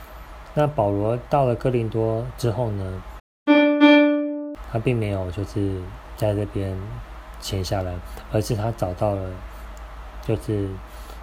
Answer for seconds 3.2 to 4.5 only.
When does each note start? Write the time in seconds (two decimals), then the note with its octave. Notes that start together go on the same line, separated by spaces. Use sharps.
3.47 D4
3.81 D4